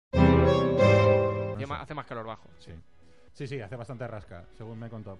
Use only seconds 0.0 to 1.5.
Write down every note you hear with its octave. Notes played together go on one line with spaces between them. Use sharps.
E2 C3 E3 G3 C5
C#5
G#2 E3 G3 C5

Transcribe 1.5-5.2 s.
Más, hace más calor bajo. Sí. Sí, sí, hace bastante rasca, según me contó.